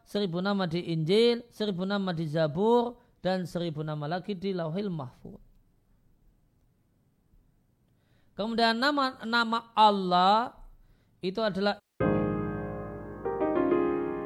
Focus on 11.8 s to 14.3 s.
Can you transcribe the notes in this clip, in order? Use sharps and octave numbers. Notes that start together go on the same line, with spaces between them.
A#1 G#2 D#3 G#4 C5
G4 A#4
D#4 G4
C#4 F4
F4 G#4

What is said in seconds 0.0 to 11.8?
seribu nama di Injil, seribu nama di Zabur, dan seribu nama lagi di Lauhil Mahfud. Kemudian nama nama Allah itu adalah